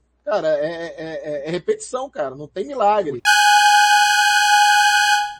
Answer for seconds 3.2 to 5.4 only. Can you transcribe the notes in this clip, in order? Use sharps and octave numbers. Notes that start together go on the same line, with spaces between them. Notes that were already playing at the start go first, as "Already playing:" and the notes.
G#5 F#6 G6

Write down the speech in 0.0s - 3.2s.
cara, é, é, é, é repetição, cara. Não tem milagre.